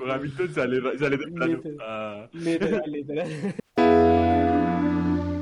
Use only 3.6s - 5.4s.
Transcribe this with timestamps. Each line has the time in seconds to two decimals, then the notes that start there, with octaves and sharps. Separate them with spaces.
3.78 F2 B3 D4 E4 G#4 F5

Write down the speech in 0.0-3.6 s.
con Hamilton sale, sale temprano. Literal. Ah. Literal, literal,